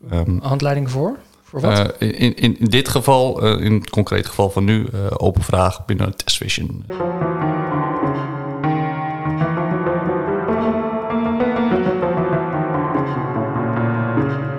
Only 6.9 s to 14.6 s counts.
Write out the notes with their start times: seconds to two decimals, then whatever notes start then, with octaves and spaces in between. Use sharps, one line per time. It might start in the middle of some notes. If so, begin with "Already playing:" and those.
Already playing: F#3
7.00 F3
7.21 E3
7.41 D#3
7.71 D3
8.03 C#3
8.64 D#3
9.25 D#3
9.41 E3
9.57 F3
9.71 F#3
9.86 F3
10.07 F#3
10.28 G3
10.48 A3
10.57 A#3
10.67 A3
11.10 A#3
11.26 A#3
11.40 B3
11.56 A#3
11.71 F#3
11.86 F#3
12.02 F3
12.17 E3
12.33 E3
12.53 D#3
12.74 D3
12.95 C#3
13.15 B2
13.36 A2
13.56 A#2
13.76 A#2
14.17 C#3